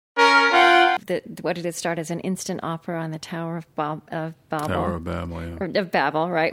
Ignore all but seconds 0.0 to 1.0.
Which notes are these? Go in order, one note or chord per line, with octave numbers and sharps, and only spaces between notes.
C#4 A#4
F4 F#5 G5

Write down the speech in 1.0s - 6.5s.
The, what did it start as an instant opera on the Tower of, Bob, of Babel, Tower of Babel. Yeah, or of Babel, right?